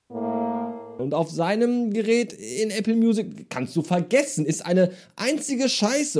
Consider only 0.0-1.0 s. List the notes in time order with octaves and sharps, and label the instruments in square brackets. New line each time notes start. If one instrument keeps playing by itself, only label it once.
[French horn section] A2 A#3